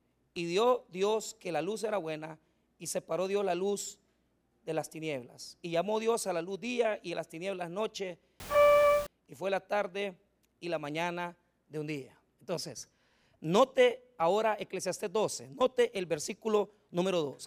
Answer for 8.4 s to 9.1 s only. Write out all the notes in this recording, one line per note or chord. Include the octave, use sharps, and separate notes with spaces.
D5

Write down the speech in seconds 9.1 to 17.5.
y fue la tarde y la mañana de un día. Entonces, note ahora Eclesiastés 12, note el versículo número 2.